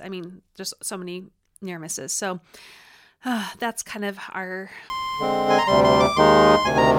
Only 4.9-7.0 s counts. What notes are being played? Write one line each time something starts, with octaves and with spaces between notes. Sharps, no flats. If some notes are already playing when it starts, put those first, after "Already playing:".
Already playing: C6
D3 G#3 C4
G#5
A#5
D2 C3 G3 C6
C6
D6
D#2 D#3 G#3 D#4 C6
D2 C3 D#3 G#5
A#5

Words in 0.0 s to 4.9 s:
I mean, just so many near misses. So uh, that's kind of our